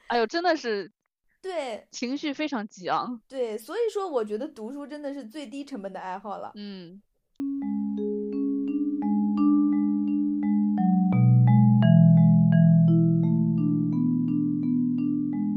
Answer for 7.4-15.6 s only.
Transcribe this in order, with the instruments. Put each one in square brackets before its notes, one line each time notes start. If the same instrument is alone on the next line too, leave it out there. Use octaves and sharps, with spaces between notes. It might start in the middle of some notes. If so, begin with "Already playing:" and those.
Already playing: [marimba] C#4
G#3
G#4
C#4
D4
G#3
D4
G#3
D4
G#3
F#3
B2
G#3
E3
G#3
E3
E4
A3
D4
B3
D4
B3
D4
G#3